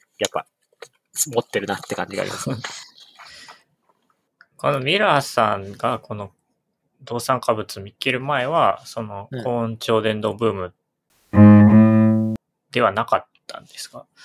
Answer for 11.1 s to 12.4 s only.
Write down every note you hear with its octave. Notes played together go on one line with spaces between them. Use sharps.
G#2
A2